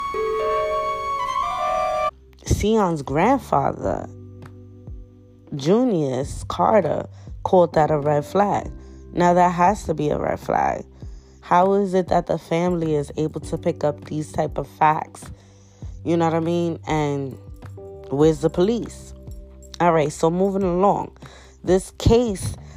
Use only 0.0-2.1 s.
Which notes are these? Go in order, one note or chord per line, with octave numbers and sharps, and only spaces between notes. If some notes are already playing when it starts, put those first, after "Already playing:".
Already playing: C#6
G4 A4
C#5 D#5
B5
C6
C#6
F5 D6
F#5
D#5 F5
D5 E5
D5
D#5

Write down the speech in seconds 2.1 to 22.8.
Sion's grandfather, Junius Carter, called that a red flag. Now, that has to be a red flag. How is it that the family is able to pick up these type of facts? You know what I mean? And where's the police? All right, so moving along. This case